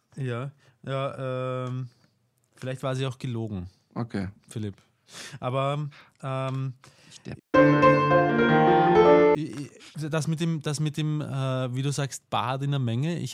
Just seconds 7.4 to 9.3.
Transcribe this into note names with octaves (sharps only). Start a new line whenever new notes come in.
D3 C5
D3
C5
D3
F4 C5
A#3
A#4
D#3
F3
F3
A4
D4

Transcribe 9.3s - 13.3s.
das mit dem, das mit dem, äh, wie du sagst, Bad in der Menge, ich